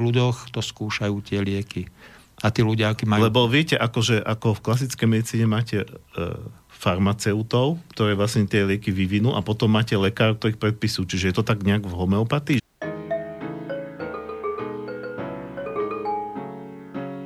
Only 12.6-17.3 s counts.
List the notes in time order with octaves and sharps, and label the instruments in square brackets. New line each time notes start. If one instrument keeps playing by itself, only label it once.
[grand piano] E2 D#3 G#3 D#4 [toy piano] D#5
[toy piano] E5
[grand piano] C#3 E3 A3 D#4
[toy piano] C#5
[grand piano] D#2 D#3 A3 D#4 [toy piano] B4
[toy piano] A4
A4
G#4
[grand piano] B2 G#3 D#4 [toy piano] A4
[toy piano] B4
B4
[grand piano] C#2 B2 F#3 C#4 E4
[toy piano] C#5
A4
[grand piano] A2 G#3 D#4 [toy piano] G#4
[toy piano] A4
G#5
[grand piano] C#3 F#3 A3
C#3 F#3 C#4